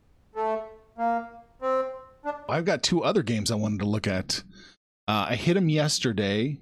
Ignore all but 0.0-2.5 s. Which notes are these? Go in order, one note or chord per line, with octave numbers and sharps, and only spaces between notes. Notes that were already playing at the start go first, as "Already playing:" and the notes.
A3
A#3
C4
D4